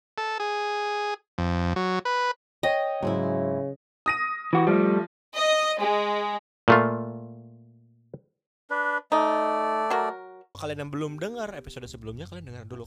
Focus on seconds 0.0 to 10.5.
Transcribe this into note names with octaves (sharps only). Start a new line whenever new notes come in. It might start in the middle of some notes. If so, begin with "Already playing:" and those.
A4
G#4
F2
F#3
B4
C#5 D#5 G5
G#2 C#3 F#3 C4 E4
D#6 A#6 D#7
E3 F#4 G4
F3 G3 A3
D#5
G#3
A#2 A3 F4
D4 B4
A3 D#4 D5
F#3 F#4 A#4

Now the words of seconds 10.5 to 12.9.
kalian yang belum dengar episode sebelumnya, kalian dengar dulu